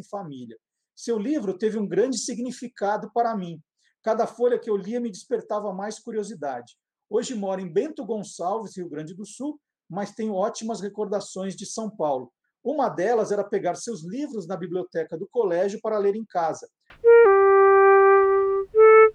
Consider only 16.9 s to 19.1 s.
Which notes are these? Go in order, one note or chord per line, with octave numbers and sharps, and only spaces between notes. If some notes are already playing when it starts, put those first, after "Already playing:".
A#4
G4
A4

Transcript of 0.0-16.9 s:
em família. Seu livro teve um grande significado para mim. Cada folha que eu lia me despertava mais curiosidade. Hoje moro em Bento Gonçalves, Rio Grande do Sul, mas tenho ótimas recordações de São Paulo. Uma delas era pegar seus livros na biblioteca do colégio para ler em casa.